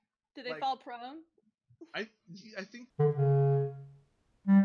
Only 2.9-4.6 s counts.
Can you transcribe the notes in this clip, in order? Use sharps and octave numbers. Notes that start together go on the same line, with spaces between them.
D3
C#3
G3